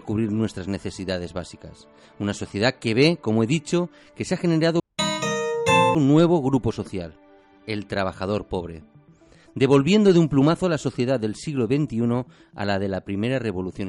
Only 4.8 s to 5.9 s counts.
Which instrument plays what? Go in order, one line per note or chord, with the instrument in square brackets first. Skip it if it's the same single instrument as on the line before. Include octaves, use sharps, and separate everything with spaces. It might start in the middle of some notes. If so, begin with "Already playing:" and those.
[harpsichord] D#4 B5
[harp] A#4 [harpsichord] D#5
[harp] A#2 F3 C4 [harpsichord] C5 A5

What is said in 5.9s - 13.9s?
un nuevo grupo social, el trabajador pobre, devolviendo de un plumazo la sociedad del siglo XXI a la de la primera revolución